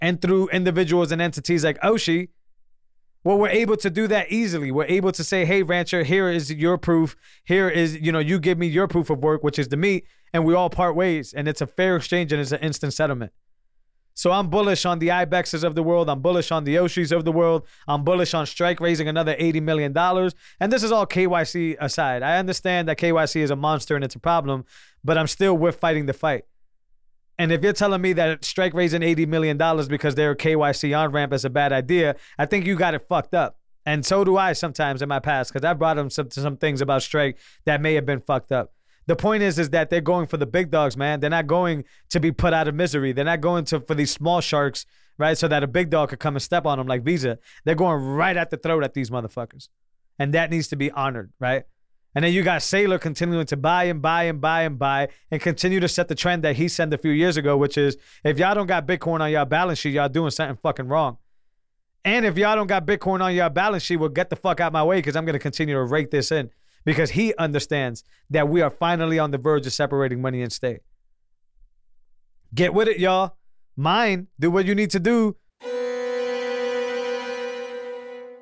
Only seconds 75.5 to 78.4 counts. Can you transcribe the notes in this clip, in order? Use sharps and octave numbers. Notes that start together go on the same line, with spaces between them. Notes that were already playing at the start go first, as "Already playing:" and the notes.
B3 C4 B4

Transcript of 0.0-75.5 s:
And through individuals and entities like Oshi, well, we're able to do that easily. We're able to say, "Hey, rancher, here is your proof. Here is, you know, you give me your proof of work, which is the meat, and we all part ways, and it's a fair exchange and it's an instant settlement." So I'm bullish on the Ibexes of the world. I'm bullish on the Oshis of the world. I'm bullish on Strike raising another $80 million. And this is all KYC aside. I understand that KYC is a monster and it's a problem, but I'm still with fighting the fight. And if you're telling me that Strike raising $80 million because their KYC on ramp is a bad idea, I think you got it fucked up. And so do I sometimes in my past because I brought them some, some things about Strike that may have been fucked up. The point is, is that they're going for the big dogs, man. They're not going to be put out of misery. They're not going to for these small sharks, right? So that a big dog could come and step on them like Visa. They're going right at the throat at these motherfuckers, and that needs to be honored, right? And then you got Saylor continuing to buy and buy and buy and buy and continue to set the trend that he sent a few years ago, which is if y'all don't got Bitcoin on y'all balance sheet, y'all doing something fucking wrong. And if y'all don't got Bitcoin on your balance sheet, well, get the fuck out my way because I'm going to continue to rake this in because he understands that we are finally on the verge of separating money and state. Get with it, y'all. Mine, do what you need to do.